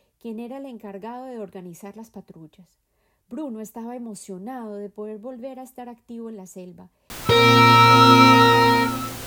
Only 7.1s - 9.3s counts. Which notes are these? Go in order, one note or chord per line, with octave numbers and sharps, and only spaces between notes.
A#2 C4 A#4 E6